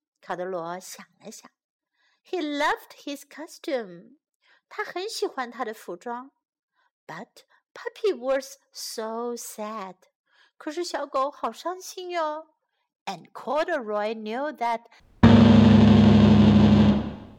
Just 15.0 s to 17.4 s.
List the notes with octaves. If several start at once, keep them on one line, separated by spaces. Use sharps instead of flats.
D2 G#2 A#3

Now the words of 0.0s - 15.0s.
卡德罗想了想。he loved his costume. 他很喜欢他的服装。But Puppy was so sad. 可是小狗好伤心哟。And Corduroy knew that